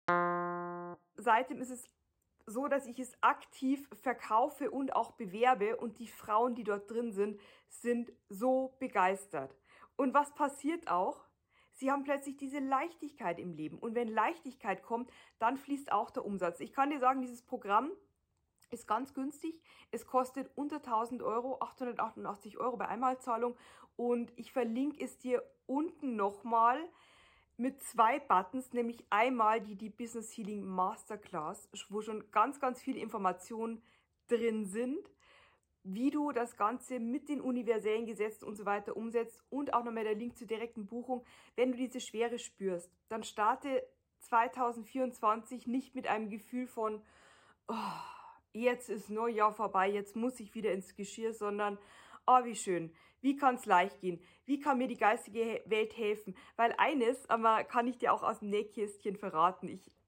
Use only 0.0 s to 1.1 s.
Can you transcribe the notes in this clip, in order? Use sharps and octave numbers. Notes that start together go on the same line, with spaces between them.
F3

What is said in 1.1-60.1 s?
Seitdem ist es so, dass ich es aktiv verkaufe und auch bewerbe und die Frauen, die dort drin sind, sind so begeistert. Und was passiert auch? Sie haben plötzlich diese Leichtigkeit im Leben. Und wenn Leichtigkeit kommt, dann fließt auch der Umsatz. Ich kann dir sagen, dieses Programm ist ganz günstig. Es kostet unter 1000 Euro, 888 Euro bei Einmalzahlung. Und ich verlinke es dir unten nochmal mit zwei Buttons, nämlich einmal die, die Business Healing Masterclass, wo schon ganz, ganz viele Informationen drin sind, wie du das Ganze mit den universellen Gesetzen und so weiter umsetzt und auch nochmal der Link zur direkten Buchung. Wenn du diese Schwere spürst, dann starte 2024 nicht mit einem Gefühl von, oh, jetzt ist Neujahr vorbei, jetzt muss ich wieder ins Geschirr, sondern, oh, wie schön, wie kann es leicht gehen, wie kann mir die geistige Welt helfen, weil eines, aber kann ich dir auch aus dem Nähkästchen verraten, ich